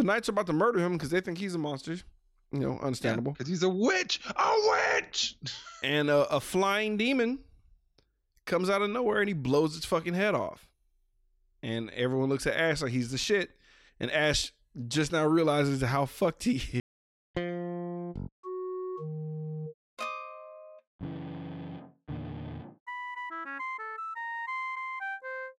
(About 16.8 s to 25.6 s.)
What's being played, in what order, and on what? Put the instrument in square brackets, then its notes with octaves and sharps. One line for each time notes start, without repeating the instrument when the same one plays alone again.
[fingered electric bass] F3
F#1
[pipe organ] F#4
D#3
[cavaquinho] C5 D#5 D6
[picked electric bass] F#2 C#3 E3
E2 A#2 D3 D#3
[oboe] B5
B5
E4
C#4
C6
A4
E6
A#5
C6
C6
G5
C5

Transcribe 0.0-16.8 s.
knights are about to murder him because they think he's a monster you know understandable Because he's a witch. A witch! and uh, a flying demon comes out of nowhere and he blows its fucking head off. And everyone looks at Ash like he's the shit. And Ash just now realizes how fucked he